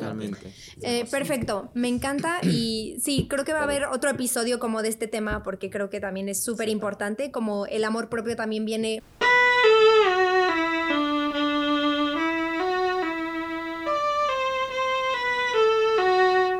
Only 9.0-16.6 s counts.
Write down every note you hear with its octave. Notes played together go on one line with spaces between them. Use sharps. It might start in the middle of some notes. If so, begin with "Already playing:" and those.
B4
A4
F#4
E4
D4
D4
E4
F#4
E4
D5
C5
C5
B4
A4
F#4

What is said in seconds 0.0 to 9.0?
Totalmente. Eh, perfecto, me encanta y sí, creo que va a haber otro episodio como de este tema porque creo que también es súper importante, como el amor propio también viene